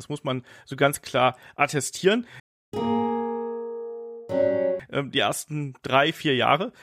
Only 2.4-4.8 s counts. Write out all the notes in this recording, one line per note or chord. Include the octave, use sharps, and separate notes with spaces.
A#3 G#4
F#3 G3 C#4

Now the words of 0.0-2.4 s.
Das muss man so ganz klar attestieren.